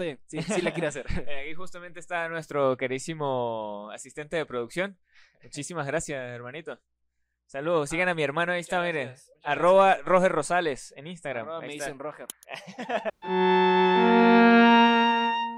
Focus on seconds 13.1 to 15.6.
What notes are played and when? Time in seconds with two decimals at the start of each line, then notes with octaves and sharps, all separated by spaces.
13.27 F#3 A5
14.00 A#3
14.54 A#5